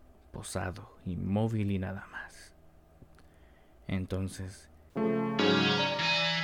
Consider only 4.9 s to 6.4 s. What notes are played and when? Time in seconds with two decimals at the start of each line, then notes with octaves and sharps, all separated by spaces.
4.95 C#3 F3 A3
5.39 G#2 C#3 F#3 C#4
5.78 D5 A#5
5.99 E3 G#5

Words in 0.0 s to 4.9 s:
posado, inmóvil y nada más. Entonces,